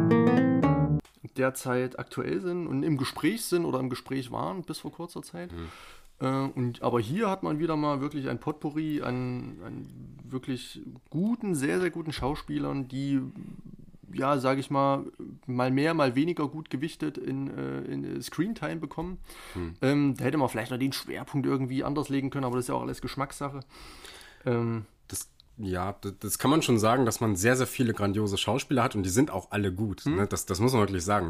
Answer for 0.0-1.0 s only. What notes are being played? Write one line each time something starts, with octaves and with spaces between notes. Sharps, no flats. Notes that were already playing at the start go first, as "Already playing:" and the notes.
Already playing: B1 A2 E3
A#3
B3
C4
D#2 D3 C#4